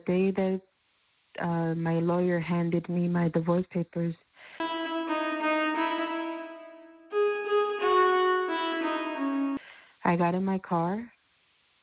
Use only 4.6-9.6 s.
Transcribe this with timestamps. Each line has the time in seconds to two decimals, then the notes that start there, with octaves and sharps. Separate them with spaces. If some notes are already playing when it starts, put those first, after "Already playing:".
Already playing: E4
5.08 D#4
5.42 D#4
5.76 E4
7.12 G#4
7.46 G#4
7.81 F#4
8.49 E4
8.83 D#4
9.17 C#4